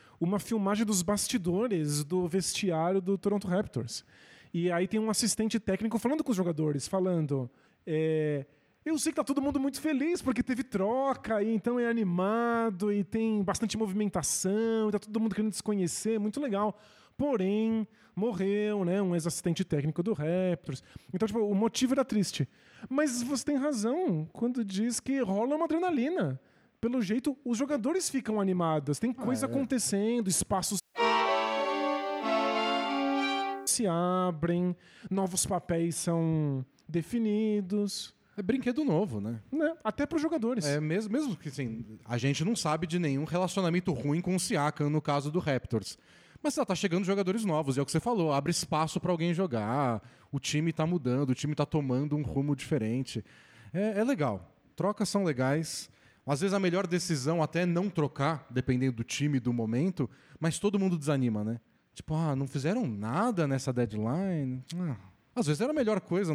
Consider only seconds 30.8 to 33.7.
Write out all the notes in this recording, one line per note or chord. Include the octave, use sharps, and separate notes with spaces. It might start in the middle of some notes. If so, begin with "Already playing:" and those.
A3 E4 G4 A#4
C#5
D4 G4
A3 C#4 F4 A4 E5
F5
C#4 G4
G5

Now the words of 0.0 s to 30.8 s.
uma filmagem dos bastidores do vestiário do Toronto Raptors. E aí tem um assistente técnico falando com os jogadores, falando. é, eu sei que tá todo mundo muito feliz porque teve troca, e então é animado e tem bastante movimentação, e tá todo mundo querendo se conhecer, muito legal. Porém, morreu, né, um ex-assistente técnico do Raptors. Então, tipo, o motivo era triste. Mas você tem razão quando diz que rola uma adrenalina. Pelo jeito, os jogadores ficam animados, tem coisa é. acontecendo, espaços